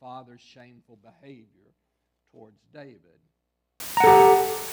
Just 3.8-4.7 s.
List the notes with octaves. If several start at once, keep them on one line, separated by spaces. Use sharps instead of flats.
G4 A4 F#5 A#5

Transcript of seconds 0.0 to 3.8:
father's shameful behavior towards David.